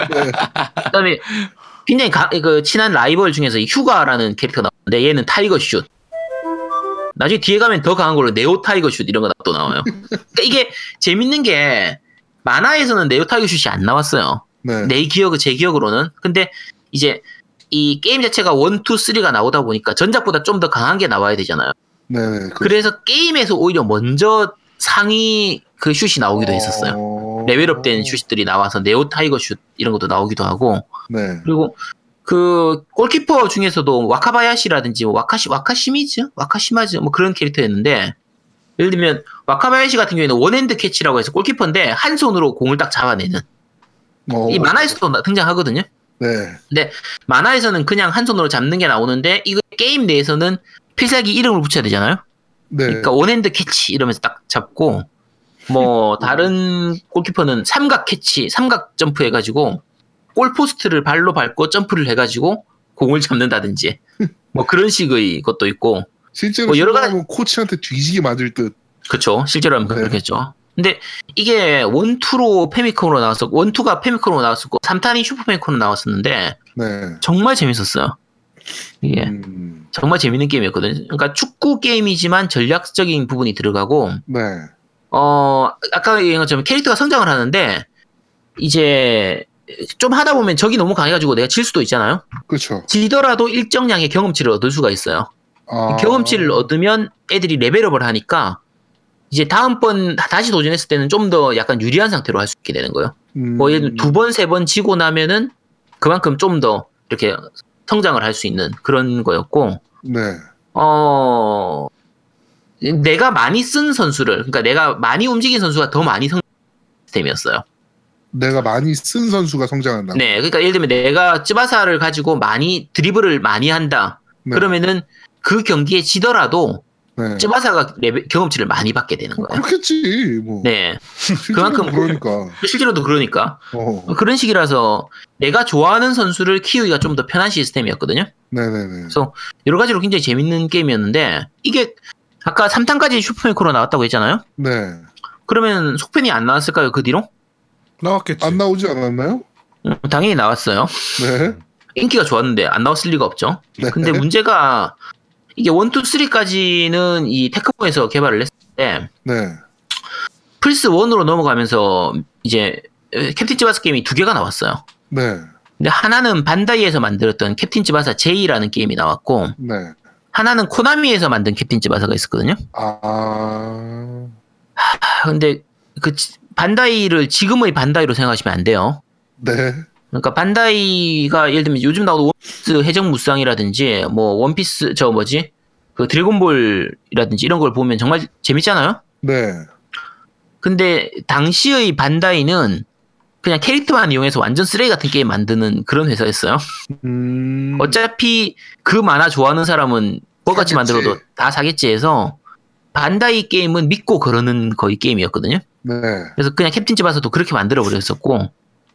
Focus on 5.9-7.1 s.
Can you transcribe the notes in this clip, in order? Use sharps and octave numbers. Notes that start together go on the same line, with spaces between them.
E5
C5
E4
C5
D6
G4
D5